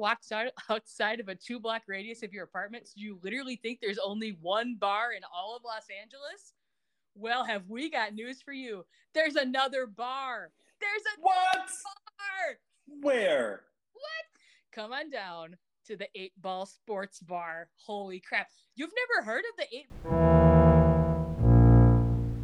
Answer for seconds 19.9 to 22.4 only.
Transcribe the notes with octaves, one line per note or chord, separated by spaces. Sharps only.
D#2 E3
A#1